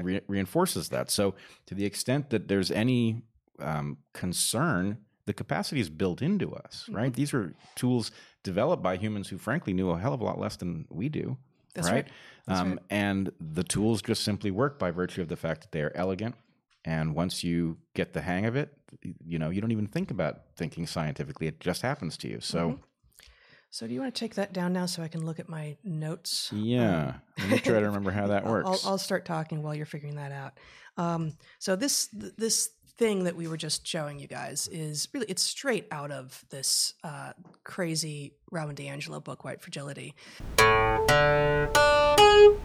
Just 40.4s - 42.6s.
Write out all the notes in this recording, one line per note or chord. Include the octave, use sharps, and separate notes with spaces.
A2
D3
D4
G#4